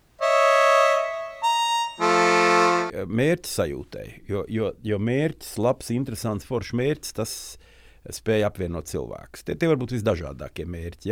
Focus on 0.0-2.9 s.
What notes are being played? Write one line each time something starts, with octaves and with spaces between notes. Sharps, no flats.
C#5 D#5 E5
A#5
F3 A3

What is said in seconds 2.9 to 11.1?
mērķa sajūtai. Jo, jo, jo mērķis, labs, interesants, foršs mērķis, tas spēj apvienot cilvēkus. Tie, tie var būt visdažādākie mērķi.